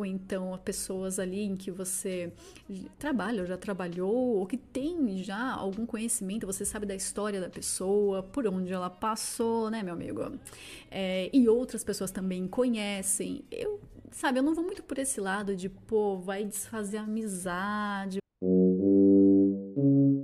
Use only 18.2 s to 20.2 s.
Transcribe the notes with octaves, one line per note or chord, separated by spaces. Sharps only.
F#2
G2
C#3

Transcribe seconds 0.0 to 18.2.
então pessoas ali em que você trabalha ou já trabalhou, ou que tem já algum conhecimento, você sabe da história da pessoa, por onde ela passou, né, meu amigo? É, e outras pessoas também conhecem. Eu sabe, eu não vou muito por esse lado de, pô, vai desfazer a amizade,